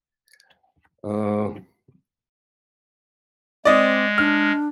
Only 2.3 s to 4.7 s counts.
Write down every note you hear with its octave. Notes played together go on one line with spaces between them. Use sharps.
G#3 C4 D5 D#5
D4 F6